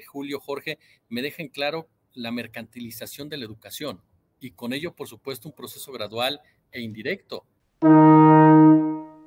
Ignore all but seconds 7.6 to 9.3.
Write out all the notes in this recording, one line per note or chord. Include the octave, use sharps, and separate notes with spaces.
D#3 D#4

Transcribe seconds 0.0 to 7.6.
Julio Jorge, me deja en claro la mercantilización de la educación y con ello, por supuesto, un proceso gradual e indirecto